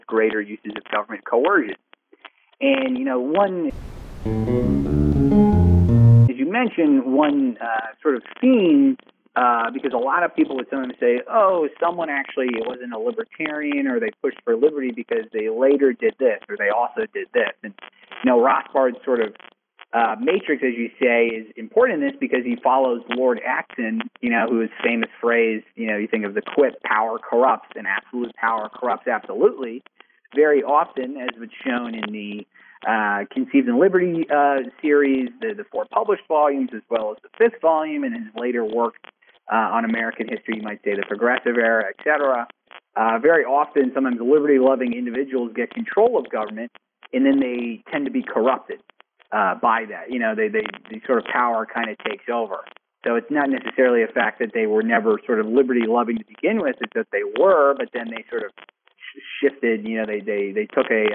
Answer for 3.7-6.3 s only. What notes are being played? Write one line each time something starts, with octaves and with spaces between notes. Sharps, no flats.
A2
B2
C#2
D2
C#3
G#3
F2
A#2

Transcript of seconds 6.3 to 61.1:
as you mentioned, one uh, sort of theme uh, because a lot of people would sometimes say, oh, someone actually wasn't a libertarian or they pushed for liberty because they later did this or they also did this. And, you know, Rothbard's sort of uh, matrix, as you say, is important in this because he follows Lord Acton, you know, whose famous phrase, you know, you think of the quip, power corrupts and absolute power corrupts absolutely. very often, as was shown in the uh, Conceived in Liberty uh, series, the, the four published volumes, as well as the fifth volume, and his later work uh, on American history, you might say the Progressive Era, etc. Uh, very often, sometimes liberty-loving individuals get control of government, and then they tend to be corrupted uh, by that. You know, they, they, the sort of power kind of takes over. So it's not necessarily a fact that they were never sort of liberty loving to begin with. It's that they were, but then they sort of shifted. You know, they they they took a